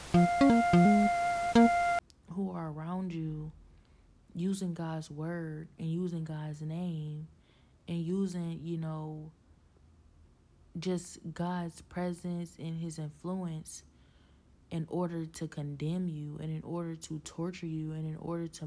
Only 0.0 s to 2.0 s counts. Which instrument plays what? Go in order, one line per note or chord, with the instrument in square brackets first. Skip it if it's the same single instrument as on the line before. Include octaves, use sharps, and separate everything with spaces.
[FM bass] F3 [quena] F5
[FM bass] C#4
A#3
F3
G#3
[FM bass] A#3 [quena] F5